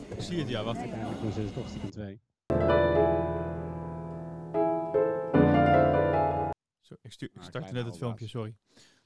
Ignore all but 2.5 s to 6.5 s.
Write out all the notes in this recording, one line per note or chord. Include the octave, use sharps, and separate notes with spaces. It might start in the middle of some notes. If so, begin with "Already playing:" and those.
Already playing: E1 E2 D3 F3 A3 C5 D5 E5
E5
B4 D5
E4 G#4
E4 G#4
A4 C5
F2 D3 G#3 B3 B4 D5
D5 F5
F5
C5 E5
B4 D5
E5 G#5
G#5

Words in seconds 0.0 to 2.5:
Ik zie het, ja. Wacht. Uiteindelijk doen ze dus toch stiekem twee.